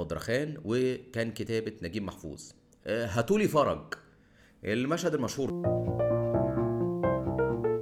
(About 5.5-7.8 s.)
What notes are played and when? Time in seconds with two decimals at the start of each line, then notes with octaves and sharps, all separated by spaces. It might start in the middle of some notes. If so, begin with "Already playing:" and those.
Already playing: F3
5.64 A#1 D#5
5.87 A#1
5.99 D5
6.10 A#2
6.34 C2
6.57 A#2
6.80 F3
7.03 C2 C5
7.26 C2
7.38 A#4
7.50 A#2
7.64 A4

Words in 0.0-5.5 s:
بدرخان وكان كتابة نجيب محفوظ. هاتولي فرج. المشهد المشهور